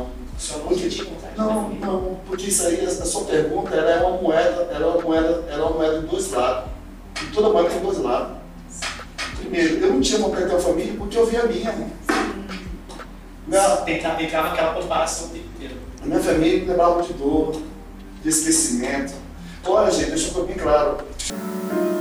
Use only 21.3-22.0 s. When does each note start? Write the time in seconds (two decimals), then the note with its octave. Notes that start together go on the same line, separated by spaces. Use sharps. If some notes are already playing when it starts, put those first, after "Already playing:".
Already playing: G2 D3 F#3 A3
21.70 D#4 F4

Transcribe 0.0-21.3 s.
Não. Só não tinha vontade de Não, não, porque isso aí, a sua pergunta, ela é uma moeda, ela é uma moeda, ela é uma moeda de dois lados. E toda moeda tem dois lados. Primeiro, eu não tinha de uma família porque eu via a minha, irmão. Minha, Tentava, tentava aquela comparação o tempo inteiro. a minha família me lembrava de dor, de esquecimento. Olha, gente, deixa eu bem claro.